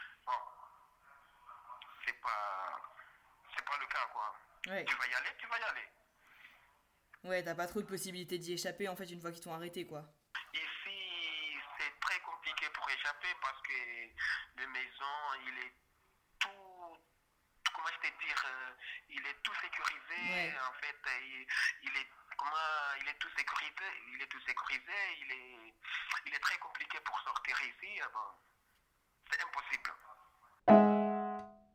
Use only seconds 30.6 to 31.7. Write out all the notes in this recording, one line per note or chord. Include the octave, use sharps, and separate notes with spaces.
G#3 E5 F#5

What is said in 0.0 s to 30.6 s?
bon, c'est pas, c'est pas le cas, quoi. Tu vas y aller, tu vas y aller. Ouais, t'as pas trop de possibilités d'y échapper en fait une fois qu'ils t'ont arrêté quoi. Ici, c'est très compliqué pour échapper parce que les maisons, il est tout, comment je te dire, euh, il est tout sécurisé. Ouais. En fait, il, il est comment, il est tout sécurisé, il est tout sécurisé. Il est, il est très compliqué pour sortir ici. euh, Bon, c'est impossible,